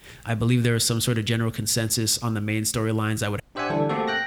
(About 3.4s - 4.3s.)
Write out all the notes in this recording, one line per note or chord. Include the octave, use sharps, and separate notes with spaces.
D4 G4 C5 E5 F#5 G#5
D3 E3 G3 D4 A4
A3 A#3 C4 F#4 G4 A4
G5 F#6 A#6